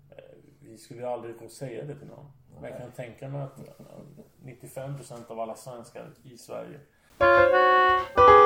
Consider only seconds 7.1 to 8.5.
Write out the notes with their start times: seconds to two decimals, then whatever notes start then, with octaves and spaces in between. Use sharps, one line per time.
7.21 F4 C#5
7.37 C5
7.53 F#4
8.17 G4 B4
8.28 G#4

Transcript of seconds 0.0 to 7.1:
vi skulle aldrig gå och säga det till någon. Men jag kan tänka mig att eh, 95% av alla svenskar i Sverige